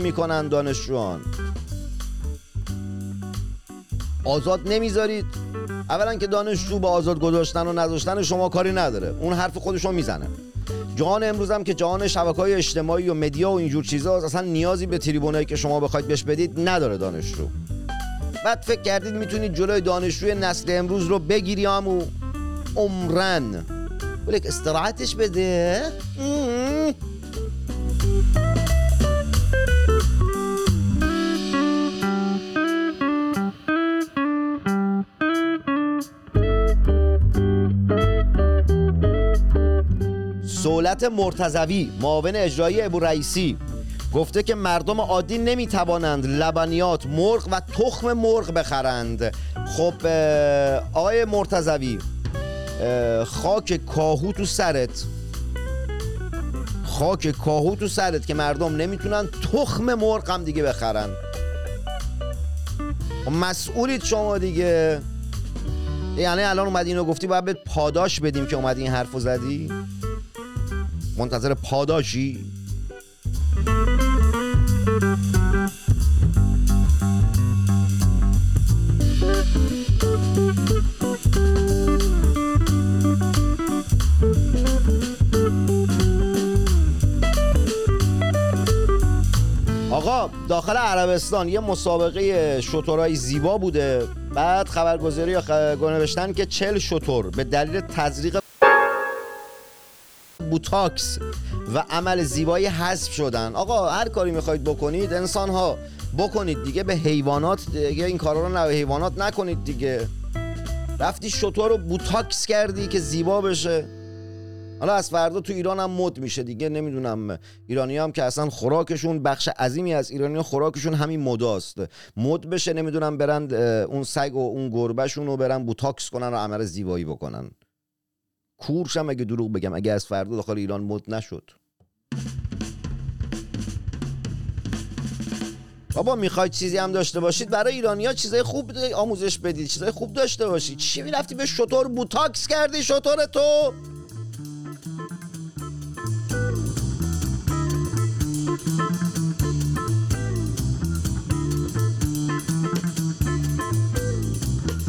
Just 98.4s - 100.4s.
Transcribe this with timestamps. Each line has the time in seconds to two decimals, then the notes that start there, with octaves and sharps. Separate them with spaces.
98.62 G#4 A#4 C5 C#5 G#5 A5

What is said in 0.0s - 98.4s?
می‌کنن دانشجویان. آزاد نمی‌ذارید. اولا که دانشجو با آزاد گذاشتن و نذاشتن شما کاری نداره. اون حرف خودشو می‌زنه. جهان امروز هم که جهان شبکه های اجتماعی و مدیا و اینجور چیزا اصلا نیازی به تریبونایی که شما بخواید بهش بدید نداره دانشجو بعد فکر کردید می‌تونید جلوی دانشجوی نسل امروز رو بگیری همو عمرن. بلک استراحتش بده. سولت مرتزوی معاون اجرایی ابو رئیسی گفته که مردم عادی نمی‌توانند لبنیات مرغ و تخم مرغ بخرند. خب آقای مرتزوی خاک کاهو تو سرت. خاک کاهو تو سرت که مردم نمی‌تونن تخم مرغ هم دیگه بخرن. خب مسئولید شما دیگه. یعنی الان اومدی اینو گفتی باید پاداش بدیم که اومدی این حرفو زدی؟ منتظر پاداشی؟ آقا داخل عربستان یه مسابقه شترهای زیبا بوده. بعد خبرگزاری یا خ- نوشتن که چل شتر به دلیل تزریق